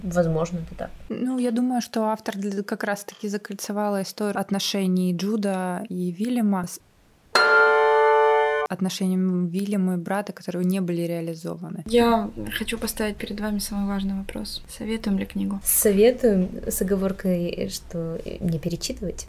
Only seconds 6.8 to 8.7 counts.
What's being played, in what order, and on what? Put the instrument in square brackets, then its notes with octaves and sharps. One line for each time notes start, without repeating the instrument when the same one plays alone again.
[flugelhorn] A4 [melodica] D5 F#5 C6 [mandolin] F6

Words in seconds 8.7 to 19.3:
отношениями Вильяма и брата, которые не были реализованы. Я хочу поставить перед вами самый важный вопрос. Советуем ли книгу? Советую с оговоркой, что не перечитывать.